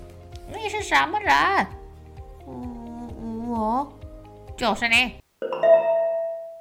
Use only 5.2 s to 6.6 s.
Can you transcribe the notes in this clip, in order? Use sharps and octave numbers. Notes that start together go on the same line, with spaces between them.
C5
B5
E5
A#5